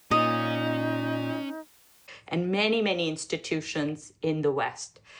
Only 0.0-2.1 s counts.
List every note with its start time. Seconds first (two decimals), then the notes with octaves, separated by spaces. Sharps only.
0.11 A#2 C#4 D#4 D#5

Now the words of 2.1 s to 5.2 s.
and many, many institutions in the West.